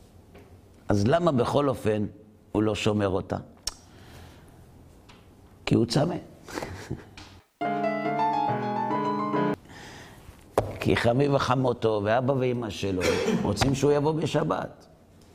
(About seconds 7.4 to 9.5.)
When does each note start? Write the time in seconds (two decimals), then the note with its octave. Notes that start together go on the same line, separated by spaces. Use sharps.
7.61 D3 G#3 F5
7.83 E5
8.05 D3 A3 F5
8.19 A5
8.33 G#5
8.48 B2 G#3
8.62 G#5
8.76 A5
8.90 D3 G#3 B5
9.05 B5
9.19 C6
9.33 D3 F3 G#3 B5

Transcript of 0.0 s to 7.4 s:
אז למה בכל אופן הוא לא שומר אותה? כי הוא צמא.